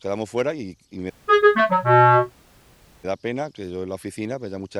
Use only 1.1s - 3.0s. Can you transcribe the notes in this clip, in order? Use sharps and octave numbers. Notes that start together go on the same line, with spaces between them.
G#4
G#4
A3
F#3
B2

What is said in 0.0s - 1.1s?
quedamos fuera y, me